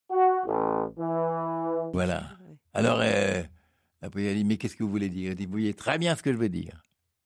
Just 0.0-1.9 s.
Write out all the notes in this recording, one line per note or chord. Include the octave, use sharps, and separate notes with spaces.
F#4
A1
E3